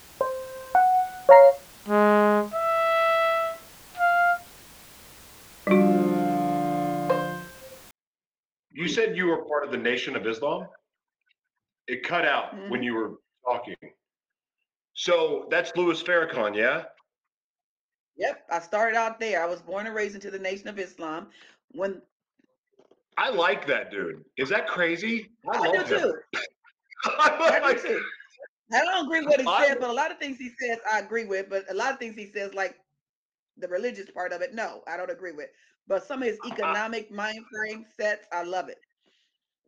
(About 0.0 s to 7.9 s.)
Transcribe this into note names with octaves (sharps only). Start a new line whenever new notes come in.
C5
F#5
C#5 F5 A#5 C7
G#3
E5
F5
D3 F3 G3 F#4
C5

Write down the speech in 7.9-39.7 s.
You said you were part of the Nation of Islam. It cut out mm-hmm. when you were talking. So that's Louis Farrakhan, yeah? Yep, I started out there. I was born and raised into the Nation of Islam. When I like that dude. Is that crazy? I, I do him. too. I do too. I don't agree with what he I, said, but a lot of things he says I agree with. But a lot of things he says, like the religious part of it, no, I don't agree with. But some of his economic I, mind frame sets, I love it.